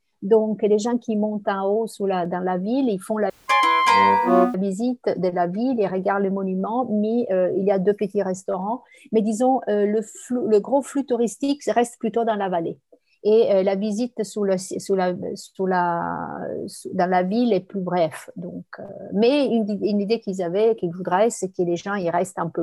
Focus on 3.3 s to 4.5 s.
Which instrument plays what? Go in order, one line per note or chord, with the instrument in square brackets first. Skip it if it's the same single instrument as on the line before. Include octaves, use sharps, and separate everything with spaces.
[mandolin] C#5 D5 G#5 [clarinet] C6
[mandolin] E4 [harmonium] B4
[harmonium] G2 [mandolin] A#3 B4 A#5
[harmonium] F#3 F4 F#4 [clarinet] B3